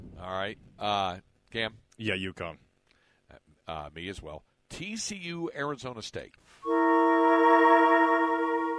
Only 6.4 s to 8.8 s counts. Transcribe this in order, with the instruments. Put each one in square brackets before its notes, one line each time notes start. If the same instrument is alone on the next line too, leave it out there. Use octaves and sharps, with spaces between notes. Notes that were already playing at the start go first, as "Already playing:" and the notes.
[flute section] E4 A#4 C#6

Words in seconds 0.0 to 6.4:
All right, uh, Cam, Yeah, UConn. Uh, me as well. TCU, Arizona State.